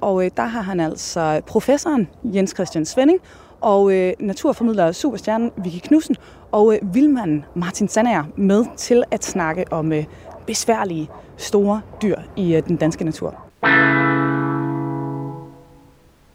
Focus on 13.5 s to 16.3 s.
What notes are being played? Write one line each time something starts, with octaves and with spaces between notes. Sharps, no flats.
C#3 E3 A3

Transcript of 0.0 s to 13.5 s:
Og øh, der har han altså professoren Jens Christian Svending og øh, naturformidler Superstjernen Vicky Knudsen og øh, vildmanden Martin Sandager med til at snakke om øh, besværlige store dyr i øh, den danske natur.